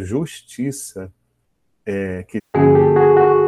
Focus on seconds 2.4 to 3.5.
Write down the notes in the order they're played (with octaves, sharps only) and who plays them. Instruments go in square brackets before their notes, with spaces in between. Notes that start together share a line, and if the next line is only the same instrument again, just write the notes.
[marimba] G2 D3 F3 A#3 C#4 [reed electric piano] F#4 G#4
[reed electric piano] G4 A4
F#4 G#4
F#4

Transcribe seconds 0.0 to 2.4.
justiça é, que